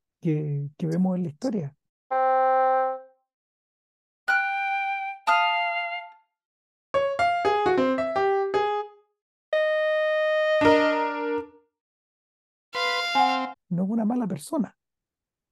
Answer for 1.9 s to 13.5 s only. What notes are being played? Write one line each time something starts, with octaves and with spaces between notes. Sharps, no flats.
C4
G5 F6 F#6
F5 A5 D#6 F6
C#5
F5
G#4
F#4
C4
E5
G4
G#4
D#5
D4 A#4
B4 F5 C6
C4 F#5 G#5